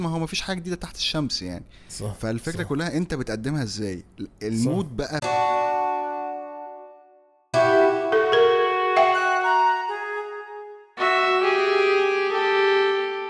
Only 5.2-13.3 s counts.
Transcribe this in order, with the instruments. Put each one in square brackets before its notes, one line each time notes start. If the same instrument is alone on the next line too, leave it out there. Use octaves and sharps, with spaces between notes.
[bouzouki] D4 F#4
E4 F#4 G4
[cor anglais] F#4 [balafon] A4
[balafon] G#4 A#4
E5 F#5 G5
[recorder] F#6
A#5
G#4
[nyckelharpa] F#4 E5
G4 G#4
G4 A4